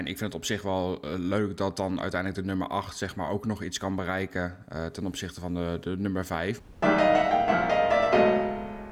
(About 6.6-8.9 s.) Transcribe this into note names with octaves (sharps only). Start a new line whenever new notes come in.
F#2 D#3 G3 D5 E5
D#5 F5
E5 F#5
F5 G5
C2 A#2 F3 E5 F#5
D#5 F5
D5 E5
E5
C#2 B2 F#3 A3 D#5 F5